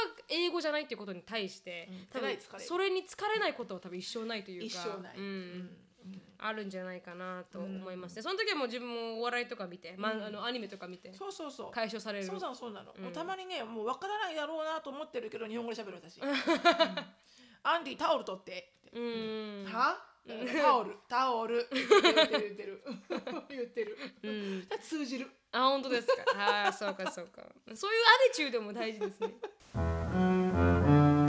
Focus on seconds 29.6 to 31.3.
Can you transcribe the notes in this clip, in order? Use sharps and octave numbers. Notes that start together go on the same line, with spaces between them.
E2
F#3
F2
D3